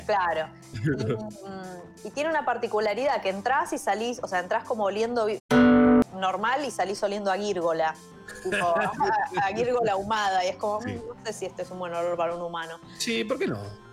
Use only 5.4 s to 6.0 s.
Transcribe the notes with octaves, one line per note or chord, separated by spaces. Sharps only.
D3 B3
B3